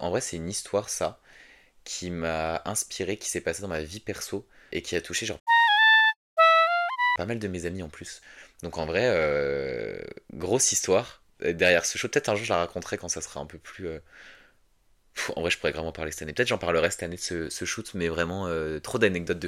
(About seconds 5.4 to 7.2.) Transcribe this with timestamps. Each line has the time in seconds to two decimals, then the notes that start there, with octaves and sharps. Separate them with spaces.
5.48 A#5
5.68 G#5
5.78 A5
6.38 E5
6.67 F5
6.89 C6
6.97 B5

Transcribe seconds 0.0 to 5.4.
En vrai, c'est une histoire, ça, qui m'a inspiré, qui s'est passé dans ma vie perso et qui a touché genre